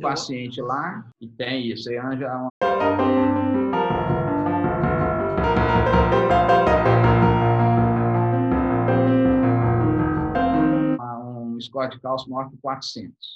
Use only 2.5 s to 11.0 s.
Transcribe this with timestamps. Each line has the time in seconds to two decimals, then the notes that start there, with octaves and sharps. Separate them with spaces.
2.61 G3 C5 F5
2.80 G2 A#4 D#5
2.99 C4 G4 C5
3.17 G2
3.36 C4
3.54 G3
3.73 F3 A#4
3.90 G1
4.10 G1
4.27 G2
4.46 F3
4.64 G1
4.84 G1
5.01 G1
5.20 G3
5.38 A#1
5.44 A#4
5.57 A#1
5.69 A#4
5.76 A#1
5.86 C5
5.93 A#1 A#4
6.12 G3 G4 C5
6.30 A#1 C5 F5
6.48 G3 C5 F5
6.67 A#1 A#4 D#5
6.85 A#2 G4 C5
7.04 A#1 A#4
7.22 A#1 A#4
7.41 A#2
7.59 A#3
7.77 A#1
7.96 A#2
8.14 F3
8.33 C4
8.52 A#1
8.70 A#2
8.88 C4 G4 C5
9.07 C4
9.25 A#1
9.43 A#2
9.61 F1
9.80 D#3
9.99 F1
10.17 F1
10.35 C4 C5 F5
10.54 D#3
10.73 C4